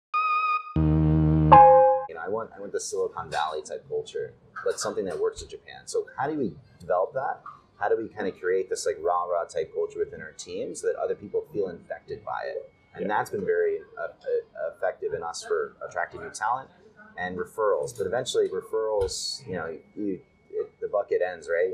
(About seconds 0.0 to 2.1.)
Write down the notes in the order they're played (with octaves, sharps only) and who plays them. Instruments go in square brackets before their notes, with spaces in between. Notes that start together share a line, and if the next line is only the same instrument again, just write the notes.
[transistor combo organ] D#6
D#2
[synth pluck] C5 G#5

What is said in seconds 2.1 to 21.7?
You know, I want, I want the Silicon Valley type culture, but something that works in Japan. So, how do we develop that? How do we kind of create this like rah rah type culture within our team so that other people feel infected by it? And Yeah. that's been very uh, uh, effective in us for attracting new talent and referrals. But eventually, referrals, you know, you it, the bucket ends, right?